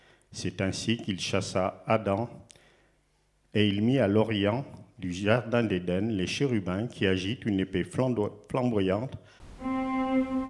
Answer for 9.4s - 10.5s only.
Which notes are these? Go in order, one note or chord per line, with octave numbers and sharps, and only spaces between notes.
C4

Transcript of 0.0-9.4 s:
C'est ainsi qu'il chassa Adam et il mit à l'orient du jardin d'Éden les chérubins qui agitent une épée flamboyante